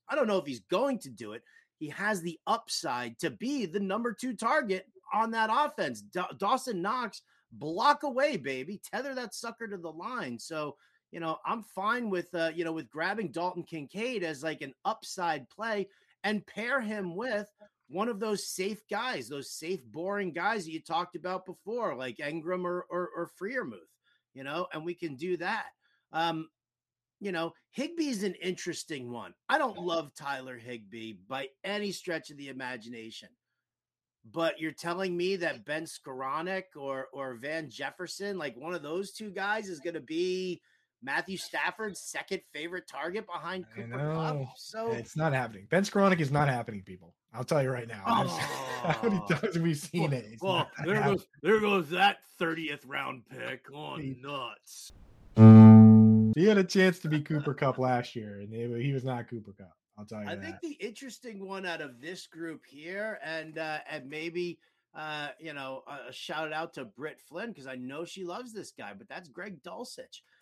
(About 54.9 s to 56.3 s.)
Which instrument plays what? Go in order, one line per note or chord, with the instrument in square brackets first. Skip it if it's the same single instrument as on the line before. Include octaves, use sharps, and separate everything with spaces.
[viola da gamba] A2